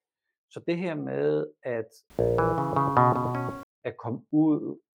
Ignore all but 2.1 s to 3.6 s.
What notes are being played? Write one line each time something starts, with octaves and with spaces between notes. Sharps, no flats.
A#1
E3
C#3
C#3
B2
B2
C#4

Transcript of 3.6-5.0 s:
at komme ud